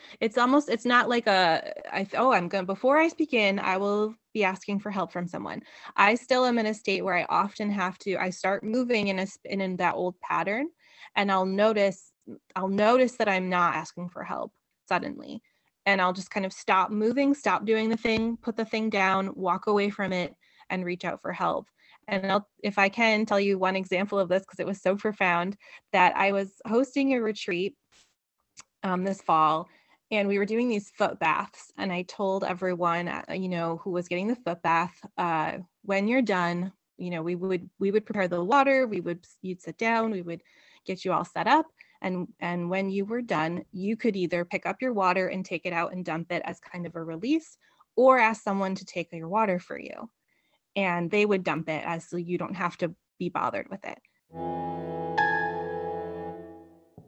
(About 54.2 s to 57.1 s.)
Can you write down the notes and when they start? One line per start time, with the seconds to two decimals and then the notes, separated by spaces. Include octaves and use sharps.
54.32 F2 E3
55.18 G#5 A5